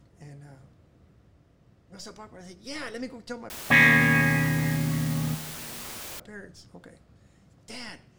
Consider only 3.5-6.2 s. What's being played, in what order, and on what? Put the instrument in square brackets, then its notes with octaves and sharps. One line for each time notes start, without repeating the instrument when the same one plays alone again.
[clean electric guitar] D#2 B2 A#3 C#4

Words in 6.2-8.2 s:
parents. Okay, Dad,